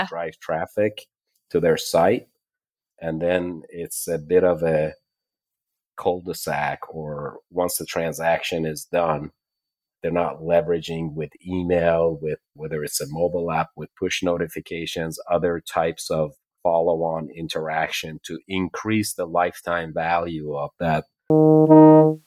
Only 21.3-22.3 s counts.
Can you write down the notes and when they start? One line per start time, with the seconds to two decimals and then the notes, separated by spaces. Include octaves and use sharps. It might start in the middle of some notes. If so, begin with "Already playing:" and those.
Already playing: D#3
21.68 D#3 D#4